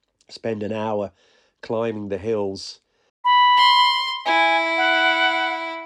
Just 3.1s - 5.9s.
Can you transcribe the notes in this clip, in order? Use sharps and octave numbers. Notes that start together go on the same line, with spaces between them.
B5
C6
E4 G#5
F#5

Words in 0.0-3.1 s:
spend an hour climbing the hills.